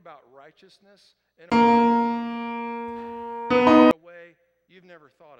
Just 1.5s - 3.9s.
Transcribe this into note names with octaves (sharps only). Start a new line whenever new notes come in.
A#3
B3
D#4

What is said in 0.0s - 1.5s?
about righteousness in